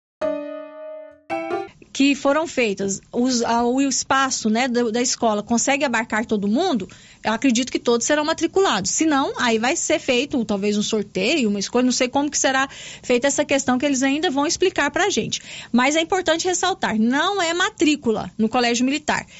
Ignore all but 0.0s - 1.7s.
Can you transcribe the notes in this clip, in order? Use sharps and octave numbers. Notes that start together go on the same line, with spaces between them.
D4 D#5
E4 G5 C#7 E7
F4 G4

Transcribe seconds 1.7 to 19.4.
que foram feitas, os, a, o espaço né, da, da, escola consegue abarcar todo mundo, eu acredito que todos serão matriculados. Se não, aí vai ser feito talvez um sorteio, uma escolha, não sei como que será feita essa questão que eles ainda vão explicar para a gente. Mas é importante ressaltar, não é matrícula no colégio militar,